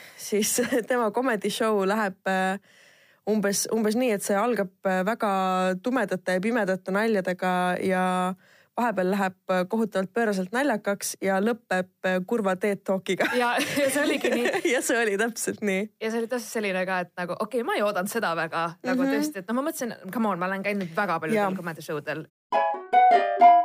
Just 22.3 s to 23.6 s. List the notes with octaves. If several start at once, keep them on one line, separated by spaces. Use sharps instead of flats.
C#5 E5 G#5 B5
F#4
B4 F#5
G4 D5 D#5 F5
E4 F5 A#5 B5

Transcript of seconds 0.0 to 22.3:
siis tema comedy show läheb äh, umbes, umbes nii, et see algab äh, väga tumedate ja pimedate naljadega ja vahepeal läheb äh, kohutavalt pööraselt naljakaks ja lõpeb äh, kurva TED Talkiga. ja, ja see oligi nii. ja see oli täpselt nii. ja see oli täpselt selline ka, et nagu okei okay,, ma ei oodanud seda väga mm -hmm. nagu mhm. tõesti, et no ma mõtlesin, come on, ma olen käinud väga paljudel comedy show del